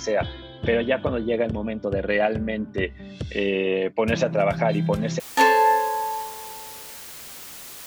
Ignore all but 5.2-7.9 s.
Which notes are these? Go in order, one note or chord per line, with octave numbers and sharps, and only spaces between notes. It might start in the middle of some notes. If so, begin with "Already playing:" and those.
A4 C5 C#5 A5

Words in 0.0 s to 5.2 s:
sea? Pero ya cuando llega el momento de realmente eh, ponerse a trabajar y ponerse